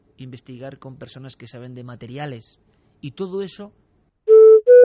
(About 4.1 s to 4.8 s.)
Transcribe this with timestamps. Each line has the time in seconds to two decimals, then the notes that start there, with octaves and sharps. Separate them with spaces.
4.28 A4
4.67 B4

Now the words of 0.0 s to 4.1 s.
Investigar con personas que saben de materiales. Y todo eso